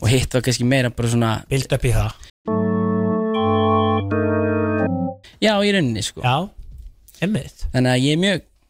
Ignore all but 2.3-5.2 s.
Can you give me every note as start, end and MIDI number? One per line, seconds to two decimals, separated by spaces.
2.48 3.10 44
2.48 3.28 54
2.48 4.00 57
3.34 5.18 43
3.34 3.97 79
3.34 3.97 84
3.34 3.97 85
4.11 4.86 57
4.11 4.86 63
4.11 4.64 70
4.80 5.07 53
4.80 5.07 54
4.80 5.07 60